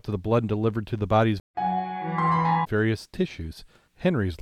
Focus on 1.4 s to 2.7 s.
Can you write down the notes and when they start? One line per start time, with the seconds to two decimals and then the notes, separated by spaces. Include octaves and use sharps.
1.57 F#3 F#5 G#5
2.01 E3
2.18 C6
2.32 B5
2.45 G#5 A#5